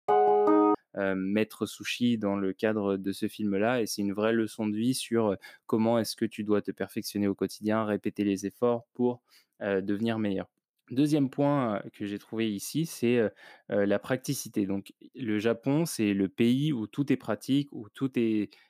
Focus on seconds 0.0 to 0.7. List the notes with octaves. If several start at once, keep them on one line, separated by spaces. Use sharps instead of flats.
G#3 F#5
G#3
D#4